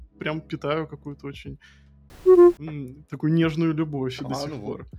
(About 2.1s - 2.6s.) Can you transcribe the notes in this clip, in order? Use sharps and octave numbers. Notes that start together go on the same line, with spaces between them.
F#4
F4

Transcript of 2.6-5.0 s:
такую нежную любовь а, до сих ну пор.